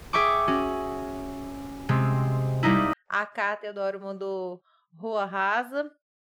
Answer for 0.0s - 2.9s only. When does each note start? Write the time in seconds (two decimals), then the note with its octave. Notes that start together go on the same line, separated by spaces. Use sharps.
0.13 G#4 E5 G5 C#6 D6
0.48 C#4 F#4
1.89 C3 G#3 C4
2.63 G3 A#3 D#4 E4